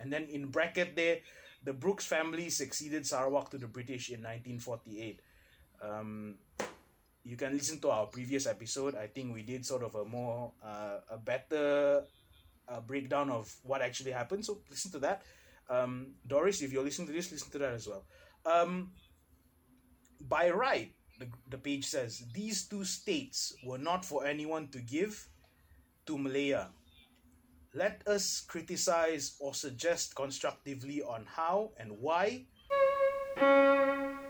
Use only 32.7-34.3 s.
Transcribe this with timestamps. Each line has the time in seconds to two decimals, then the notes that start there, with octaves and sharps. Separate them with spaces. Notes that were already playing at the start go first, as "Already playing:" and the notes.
Already playing: C#5
33.37 C#4